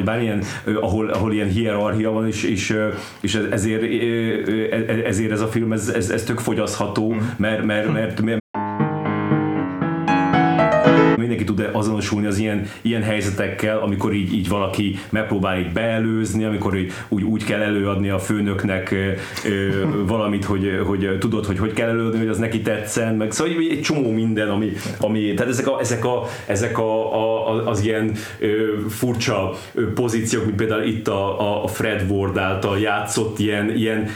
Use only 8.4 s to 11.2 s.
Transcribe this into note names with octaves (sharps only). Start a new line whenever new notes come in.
G#2 A5
D#3
G#2
D#3
F#2
E3
F#2 G#5
E3 F#5
D#2 E5
D#5
C#3 E3 B4
A4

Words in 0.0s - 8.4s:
bármilyen, ahol, ahol ilyen hierarchia van, és, és, és ezért, ö, ezért ez a film, ez, ez, ez tök fogyasztható, Mm. mert, mert, mert, mert